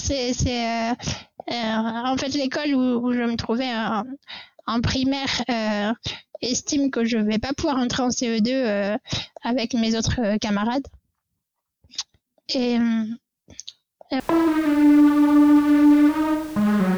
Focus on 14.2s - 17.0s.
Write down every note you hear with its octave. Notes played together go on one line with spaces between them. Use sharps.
E4
D#4
D4
D#4
G#3
F#3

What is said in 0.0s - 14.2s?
c'est, c'est euh, euh, en fait l'école où, où, je me trouvais en, en primaire euh, estime que je vais pas pouvoir entrer en CE2 euh, avec mes autres euh, camarades. Et, et,